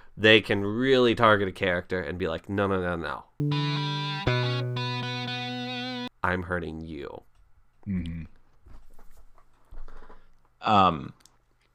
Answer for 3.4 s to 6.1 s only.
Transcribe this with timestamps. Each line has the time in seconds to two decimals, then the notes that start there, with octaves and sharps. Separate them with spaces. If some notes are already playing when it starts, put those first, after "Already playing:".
Already playing: D3
3.52 E3
3.76 G3
4.27 B2 B3
4.43 C#4
4.77 B3
5.03 B3
5.27 B3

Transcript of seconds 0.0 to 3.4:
they can really target a character and be like, no, no, no, no,